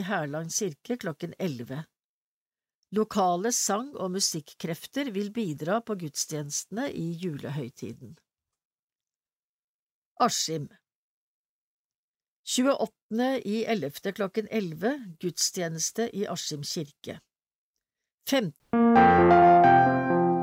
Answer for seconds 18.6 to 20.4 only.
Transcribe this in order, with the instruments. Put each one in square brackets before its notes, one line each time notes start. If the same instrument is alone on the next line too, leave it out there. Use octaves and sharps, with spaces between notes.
[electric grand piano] A#3
F2 G5
F3
F5
F3
C3 G5
C4
F3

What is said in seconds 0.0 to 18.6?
Hærland kirke klokken 11. Lokale sang- og musikkrefter vil bidra på gudstjenestene i julehøytiden. Askim 28. i 11. klokken 11 gudstjeneste i Askim kirke. 5.